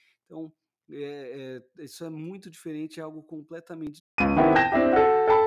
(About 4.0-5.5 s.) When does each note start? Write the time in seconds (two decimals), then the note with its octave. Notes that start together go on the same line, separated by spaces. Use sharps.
4.18 C#2 D#7
4.36 D#3 B3 C4 E4 G4
4.55 G5 A5 G6 A#6 E7
4.72 C4 D4 E4 G4
4.92 F#4 A4
5.28 A4 G5 A5 B5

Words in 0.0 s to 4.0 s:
Então, é, é, isso é muito diferente, é algo completamente